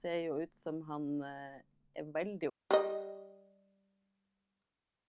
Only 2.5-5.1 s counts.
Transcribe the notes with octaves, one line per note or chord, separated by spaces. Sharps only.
G3 D#5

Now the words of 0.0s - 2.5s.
ser jo ut som han eh, er veldig